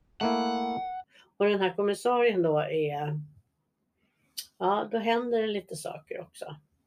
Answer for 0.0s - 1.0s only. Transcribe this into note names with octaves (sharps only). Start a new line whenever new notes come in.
A3 A#3 E4 F#5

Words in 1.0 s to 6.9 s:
Och den här kommissarien då är, ja då händer det lite saker också.